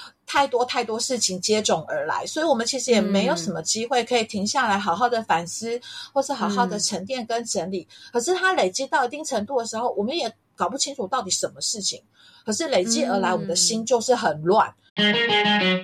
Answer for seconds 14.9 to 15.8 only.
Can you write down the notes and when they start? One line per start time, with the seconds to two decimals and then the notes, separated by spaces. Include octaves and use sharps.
14.99 G#3
15.14 A#3
15.30 G#3
15.45 G#3
15.61 F#3